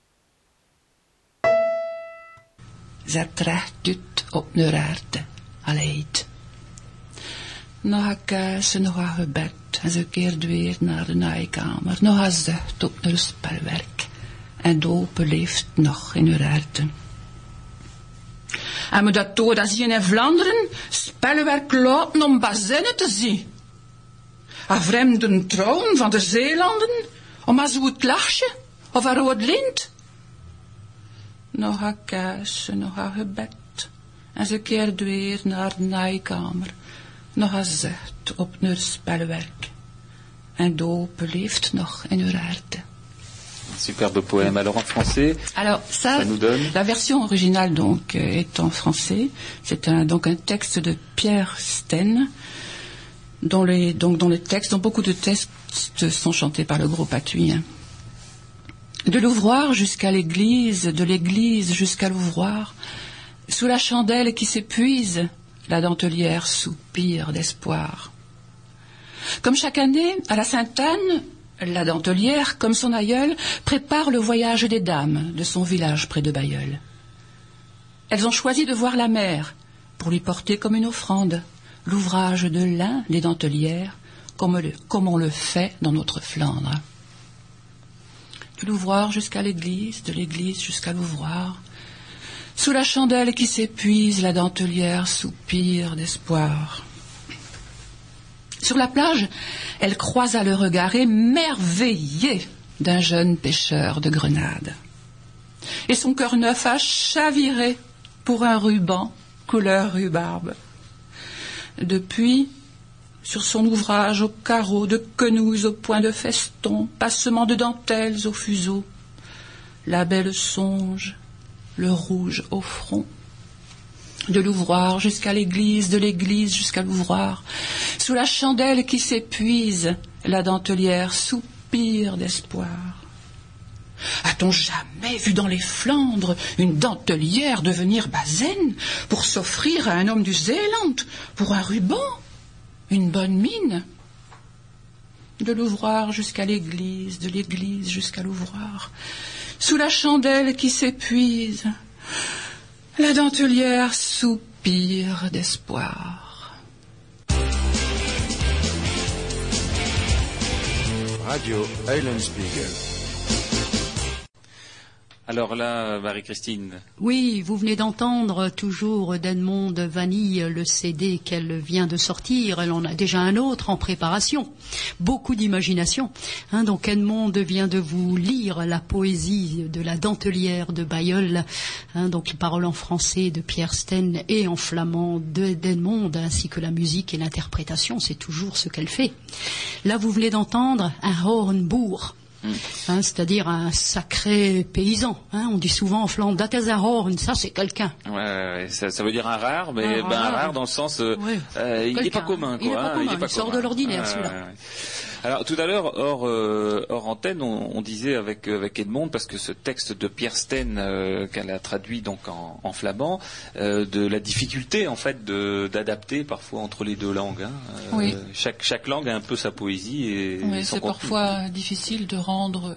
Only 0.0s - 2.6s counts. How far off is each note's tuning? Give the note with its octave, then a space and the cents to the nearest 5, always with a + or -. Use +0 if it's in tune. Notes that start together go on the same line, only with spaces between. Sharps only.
E5 +10